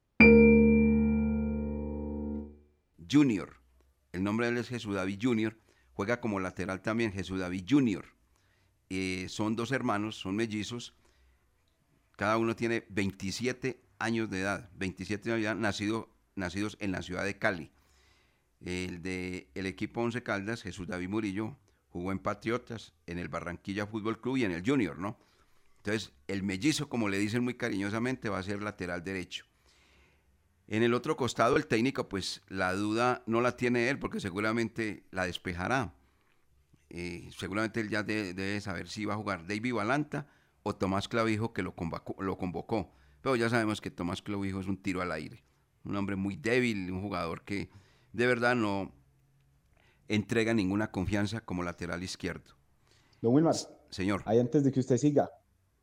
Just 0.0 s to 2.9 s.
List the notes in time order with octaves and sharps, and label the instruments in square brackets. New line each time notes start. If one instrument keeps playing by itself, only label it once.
[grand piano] D2 A#4 D7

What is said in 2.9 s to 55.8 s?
Jr. El nombre de él es Jesús David Jr. Juega como lateral también Jesús David Jr. Eh, son dos hermanos, son mellizos. Cada uno tiene 27 años de edad, 27 años de edad, nacido, nacidos en la ciudad de Cali. El de el equipo Once Caldas, Jesús David Murillo, jugó en Patriotas, en el Barranquilla Fútbol Club y en el Junior, ¿no? Entonces, el mellizo, como le dicen muy cariñosamente, va a ser lateral derecho. En el otro costado, el técnico, pues la duda no la tiene él, porque seguramente la despejará. Eh, seguramente él ya de- debe saber si va a jugar David Balanta o Tomás Clavijo, que lo convocó. Pero ya sabemos que Tomás Clavijo es un tiro al aire. Un hombre muy débil, un jugador que de verdad no entrega ninguna confianza como lateral izquierdo. Don Wilmar. Señor. Ahí antes de que usted siga,